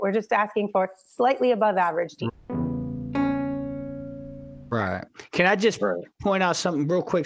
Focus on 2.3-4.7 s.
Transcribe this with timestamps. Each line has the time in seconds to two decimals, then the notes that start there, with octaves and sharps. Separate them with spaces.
2.50 E2 C#3 G3 B3
3.15 C#4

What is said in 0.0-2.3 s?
We're just asking for slightly above average defense.